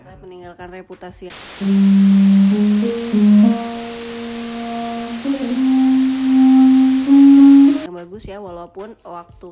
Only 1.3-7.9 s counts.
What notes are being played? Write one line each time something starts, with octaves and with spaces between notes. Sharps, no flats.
G3
G#3
A#3
G#3
A#3
C#4
C4
A#3
C4
C#4
C#4
D#4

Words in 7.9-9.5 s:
yang bagus ya walaupun waktu